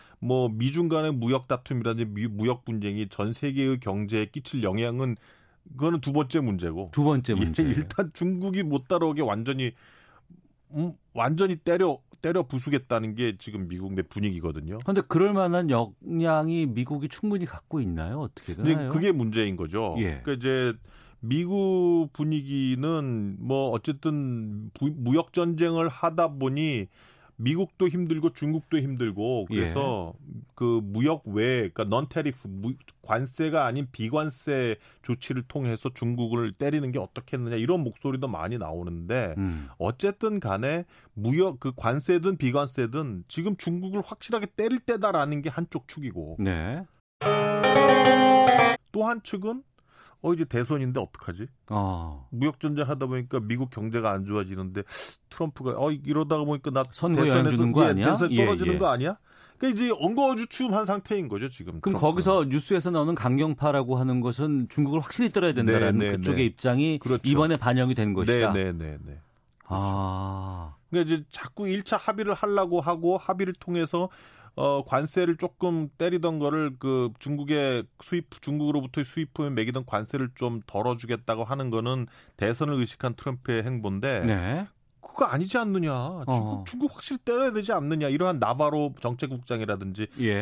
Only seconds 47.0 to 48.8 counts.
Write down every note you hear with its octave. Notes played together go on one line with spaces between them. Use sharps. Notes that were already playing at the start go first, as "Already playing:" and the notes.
D3 F3 G#3
C4
C#4
C4
C4
B3
A#3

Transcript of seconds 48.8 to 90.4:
또한 측은 어 이제 대선인데 어떡하지? 어. 무역 전쟁 하다 보니까 미국 경제가 안 좋아지는데 트럼프가 어 이러다가 보니까 나 선거 영향 주는 거 예, 아니야? 대선 예, 떨어지는 예. 거 아니야? 그러니까 이제 엉거주춤한 상태인 거죠 지금. 그럼 트럼프는. 거기서 뉴스에서 나오는 강경파라고 하는 것은 중국을 확실히 떨어야 된다라는 네, 네, 그쪽의 네. 입장이 그렇죠. 이번에 반영이 된 것이다. 네, 네, 네, 네. 아. 그러니까 이제 자꾸 1차 합의를 하려고 하고 합의를 통해서 어 관세를 조금 때리던 거를 그 중국의 수입 중국으로부터 수입품에 매기던 관세를 좀 덜어주겠다고 하는 거는 대선을 의식한 트럼프의 행보인데 네. 그거 아니지 않느냐. 중국, 어. 중국 확실히 때려야 되지 않느냐. 이러한 나바로 정책국장이라든지 예.